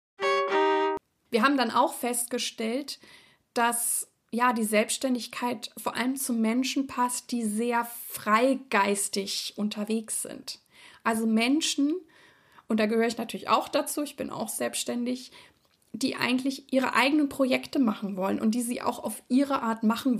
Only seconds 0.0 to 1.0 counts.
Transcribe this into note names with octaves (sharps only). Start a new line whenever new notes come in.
G4 C#5
D#4 G4